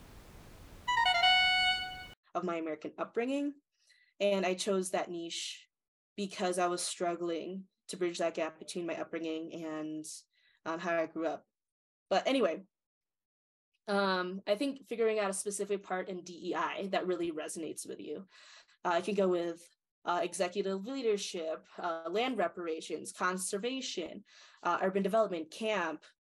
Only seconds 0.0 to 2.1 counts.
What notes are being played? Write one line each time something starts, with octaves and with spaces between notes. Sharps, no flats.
B5
A#5
F#5
F5
F#5